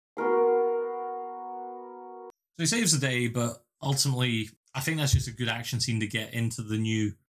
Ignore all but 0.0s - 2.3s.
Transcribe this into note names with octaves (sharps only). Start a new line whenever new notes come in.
B3 F#4 A#4 C6